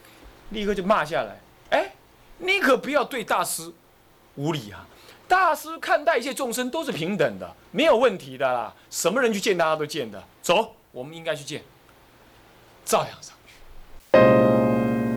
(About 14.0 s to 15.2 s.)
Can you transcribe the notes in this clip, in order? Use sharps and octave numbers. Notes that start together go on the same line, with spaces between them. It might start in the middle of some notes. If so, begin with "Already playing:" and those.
C2 A#2 G#3 C#4 C5 D#5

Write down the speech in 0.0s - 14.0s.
立刻就骂下来。哎，你可不要对大师无礼啊！大师看待一切众生都是平等的，没有问题的啦。什么人去见大家都见的，走，我们应该去见，照样上去。